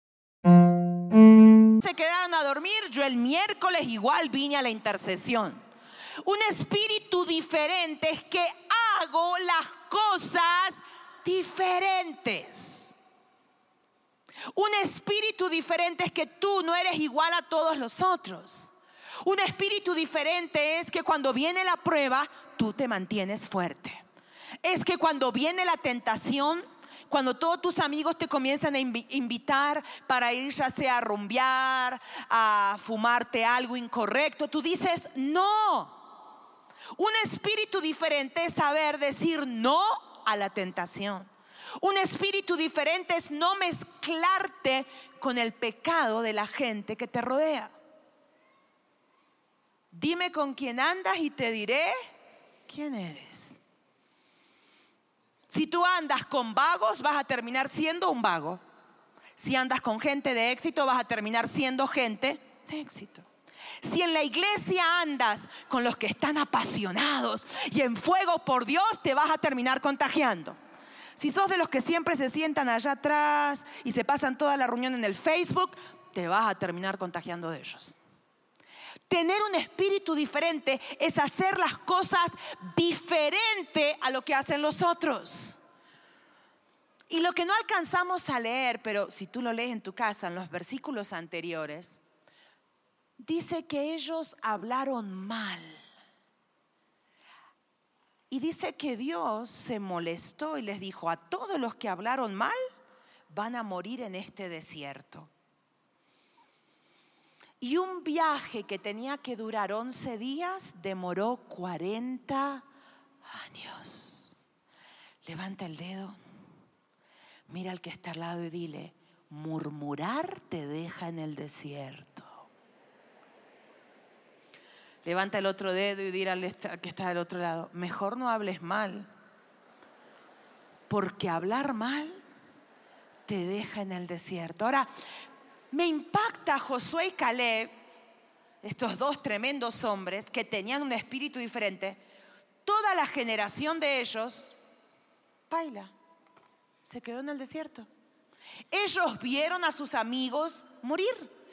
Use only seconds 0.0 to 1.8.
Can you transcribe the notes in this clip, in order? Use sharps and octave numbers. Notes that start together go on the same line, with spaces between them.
F3
A3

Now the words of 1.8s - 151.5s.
se quedaron a dormir, yo el miércoles igual vine a la intercesión. Un espíritu diferente es que hago las cosas diferentes. Un espíritu diferente es que tú no eres igual a todos los otros. Un espíritu diferente es que cuando viene la prueba, tú te mantienes fuerte. Es que cuando viene la tentación, cuando todos tus amigos te comienzan a invitar para ir ya sea a rumbear, a fumarte algo incorrecto, tú dices no. Un espíritu diferente es saber decir no a la tentación. Un espíritu diferente es no mezclarte con el pecado de la gente que te rodea. Dime con quién andas y te diré quién eres. Si tú andas con vagos, vas a terminar siendo un vago. Si andas con gente de éxito, vas a terminar siendo gente de éxito. Si en la iglesia andas con los que están apasionados y en fuego por Dios, te vas a terminar contagiando. Si sos de los que siempre se sientan allá atrás y se pasan toda la reunión en el Facebook, te vas a terminar contagiando de ellos. Tener un espíritu diferente es hacer las cosas diferente a lo que hacen los otros. Y lo que no alcanzamos a leer, pero si tú lo lees en tu casa, en los versículos anteriores, dice que ellos hablaron mal. Y dice que Dios se molestó y les dijo, a todos los que hablaron mal van a morir en este desierto. Y un viaje que tenía que durar 11 días demoró 40 años. Levanta el dedo, mira al que está al lado y dile, murmurar te deja en el desierto. Levanta el otro dedo y dile al que está del otro lado, mejor no hables mal, porque hablar mal te deja en el desierto. Ahora, me impacta Josué y Caleb, estos dos tremendos hombres que tenían un espíritu diferente. Toda la generación de ellos, baila, se quedó en el desierto. Ellos vieron a sus amigos morir.